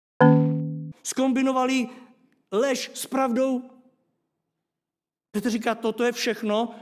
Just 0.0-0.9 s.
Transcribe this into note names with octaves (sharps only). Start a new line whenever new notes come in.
D#3 A#3 C#4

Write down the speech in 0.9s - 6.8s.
Skombinovali lež s pravdou. Petr říká, toto je všechno,